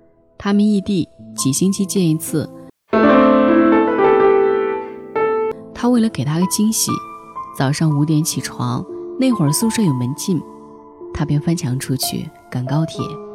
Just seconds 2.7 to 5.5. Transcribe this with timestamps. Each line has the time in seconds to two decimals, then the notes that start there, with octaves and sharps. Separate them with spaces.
2.93 A3
3.03 D4
3.09 C4
3.48 E4
3.72 A4
3.87 B4
3.98 G4
4.04 A4
4.20 G4
5.16 A4